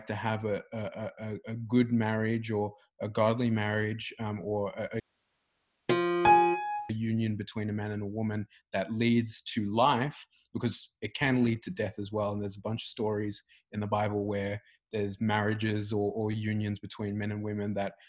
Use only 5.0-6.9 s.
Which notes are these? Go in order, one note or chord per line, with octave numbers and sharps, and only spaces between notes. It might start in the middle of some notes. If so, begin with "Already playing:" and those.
F3
G#5